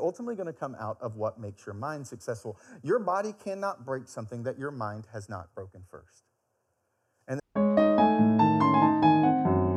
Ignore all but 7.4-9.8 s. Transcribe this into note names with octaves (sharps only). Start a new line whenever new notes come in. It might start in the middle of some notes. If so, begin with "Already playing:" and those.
G#3 C#5
D#4 D#5
A3 G#5
A2
D#3 A5
C#4 C6
G#5
D#4 A5
D#3 G#5
C4 F#5
F#2